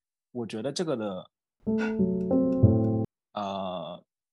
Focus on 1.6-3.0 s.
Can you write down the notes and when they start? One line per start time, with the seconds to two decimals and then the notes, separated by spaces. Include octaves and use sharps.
1.67 A3
1.99 F#3
2.31 C4
2.63 A2